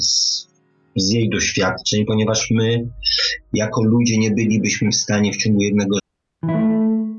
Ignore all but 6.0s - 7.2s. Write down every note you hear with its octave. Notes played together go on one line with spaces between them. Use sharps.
E3
E4
A3